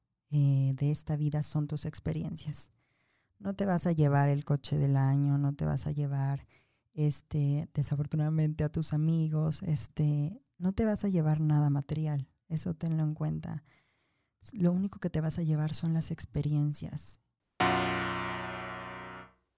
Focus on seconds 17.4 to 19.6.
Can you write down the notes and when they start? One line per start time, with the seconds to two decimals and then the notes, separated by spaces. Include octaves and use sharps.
17.60 B1 F#2 F4 F#5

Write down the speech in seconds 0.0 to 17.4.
eh, de esta vida son tus experiencias. No te vas a llevar el coche del año, no te vas a llevar, este, desafortunadamente a tus amigos, este, no te vas a llevar nada material. Eso tenlo en cuenta. Lo único que te vas a llevar son las experiencias